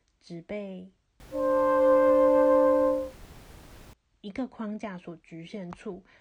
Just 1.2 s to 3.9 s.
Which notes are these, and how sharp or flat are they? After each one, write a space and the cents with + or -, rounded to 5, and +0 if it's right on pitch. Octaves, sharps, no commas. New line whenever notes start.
D4 -5 C5 +0